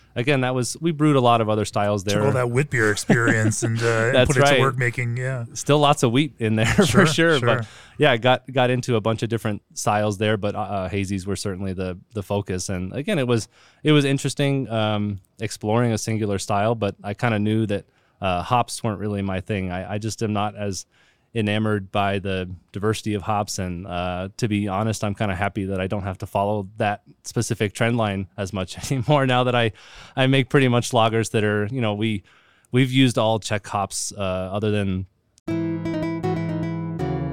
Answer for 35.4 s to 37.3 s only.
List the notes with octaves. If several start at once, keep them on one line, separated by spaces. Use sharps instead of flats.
G#2 E3 E4
E4
D#4
E4
G#2 E3 F#4
E4
D#4
E4
D#2 C#3 E3 F#4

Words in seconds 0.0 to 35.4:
Again, that was we brewed a lot of other styles there. Took all that wit beer experience and, uh, and put it right. to work making. Yeah. Still lots of wheat in there Sure, for sure, sure. but yeah, got got into a bunch of different styles there, but uh, uh, hazies were certainly the the focus. And again, it was it was interesting um, exploring a singular style, but I kind of knew that uh, hops weren't really my thing. I, I just am not as enamored by the diversity of hops, and uh, to be honest, I'm kind of happy that I don't have to follow that specific trend line as much anymore. Now that I I make pretty much lagers that are you know we we've used all Czech hops uh, other than